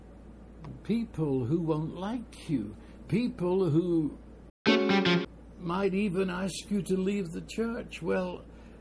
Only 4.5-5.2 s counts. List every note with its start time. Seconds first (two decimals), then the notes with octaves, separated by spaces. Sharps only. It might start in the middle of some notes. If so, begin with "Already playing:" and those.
4.66 G#3 A3 C#4 F#4
4.90 G3
5.06 F3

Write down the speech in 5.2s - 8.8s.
might even ask you to leave the church. Well,